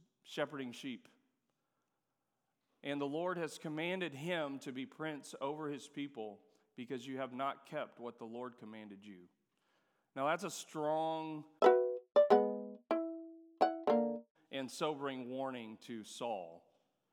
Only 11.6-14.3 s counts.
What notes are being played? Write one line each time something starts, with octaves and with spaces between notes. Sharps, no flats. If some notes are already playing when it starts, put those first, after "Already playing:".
F#4 B4 E5
D5
G#3 B3 F#5
E4
E4 F#5
D3 A#3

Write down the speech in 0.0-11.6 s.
shepherding sheep. And the Lord has commanded him to be prince over his people because you have not kept what the Lord commanded you. Now, that's a strong